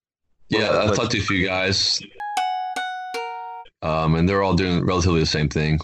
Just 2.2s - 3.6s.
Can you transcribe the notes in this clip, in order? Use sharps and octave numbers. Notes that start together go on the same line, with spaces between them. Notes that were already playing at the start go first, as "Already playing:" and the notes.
Already playing: G#5
F#5
F#5
A#4